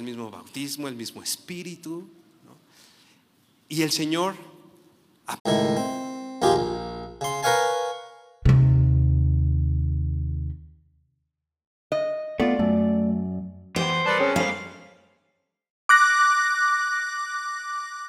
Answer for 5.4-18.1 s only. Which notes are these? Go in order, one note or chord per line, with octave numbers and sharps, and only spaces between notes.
C#2 A2 D#3 E4
C4
A#1 D#2 F4 G4 G#4
A#1
C#3 C6
A#4 B4 C#5 F5 G#5 A5
D#2 C3
D#5
A3 B3 F4 D5
F#2 A3
E3 B3 G4 C5 G5
G3 A#4 B4 D5 A5
C4 C#4 G#4 C#5
G3 G#3 A#3 A4 C5 F5
D6 F#6 A#6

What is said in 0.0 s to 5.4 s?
mismo bautismo, el mismo espíritu. Y el Señor ha